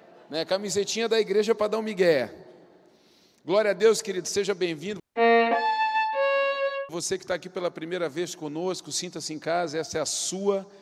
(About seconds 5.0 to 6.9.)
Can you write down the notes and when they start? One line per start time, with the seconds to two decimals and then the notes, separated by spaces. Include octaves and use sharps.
5.17 A#3
5.54 A5
6.15 C#5